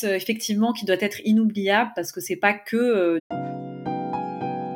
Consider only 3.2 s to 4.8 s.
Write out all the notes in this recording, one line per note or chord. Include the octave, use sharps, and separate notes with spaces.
C#3 F#3 B3 D#4 F5
C#3 F#3 B3 D#4 G5
G#5
C#3 F#3 B3 D#4 G5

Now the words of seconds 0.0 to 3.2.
euh, effectivement qui doit être inoubliable parce que c'est pas que euh,